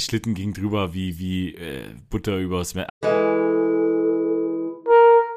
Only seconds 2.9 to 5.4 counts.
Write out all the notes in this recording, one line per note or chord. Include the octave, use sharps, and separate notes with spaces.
E3 G#3 A4
A#4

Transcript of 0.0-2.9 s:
Schlitten ging drüber wie, wie äh, Butter übers Meer.